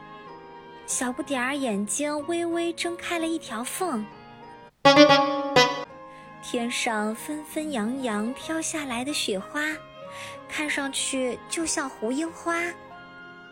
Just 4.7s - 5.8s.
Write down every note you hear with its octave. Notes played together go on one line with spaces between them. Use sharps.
C#4
D4
C#4
B3